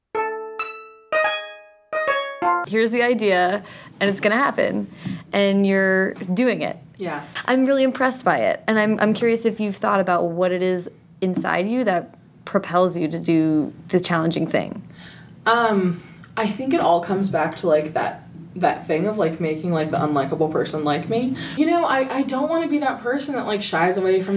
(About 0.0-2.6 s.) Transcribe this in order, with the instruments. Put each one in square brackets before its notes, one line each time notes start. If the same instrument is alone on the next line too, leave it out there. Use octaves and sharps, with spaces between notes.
[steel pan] A4
E6
D#5
G#5
D#5
C#5
F4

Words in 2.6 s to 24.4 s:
Here's the idea, and it's gonna happen, and you're doing it. yeah. I'm really impressed by it, and I'm I'm curious if you've thought about what it is inside you that propels you to do the challenging thing. Um, I think it all comes back to like that that thing of like making like the unlikable person like me. You know, I I don't want to be that person that like shies away from